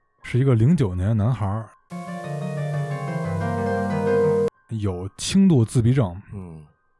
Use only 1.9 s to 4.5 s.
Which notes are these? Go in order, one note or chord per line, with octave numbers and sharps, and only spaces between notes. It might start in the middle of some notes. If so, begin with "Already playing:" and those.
F3 C#5
F3 D5
D3 D#5
F#3 D#5
C#3 D5
C#3 D5
C4 C#5
E3 C5
G2 B4
A#3 C5
G3
C5
A#3
D#3 B4
B3 C5
D#3